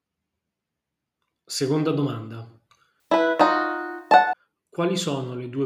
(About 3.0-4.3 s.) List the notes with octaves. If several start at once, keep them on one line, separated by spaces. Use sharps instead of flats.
E4 B4
D#4 F4 F#4
F#5 A5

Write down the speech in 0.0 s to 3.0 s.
Seconda domanda.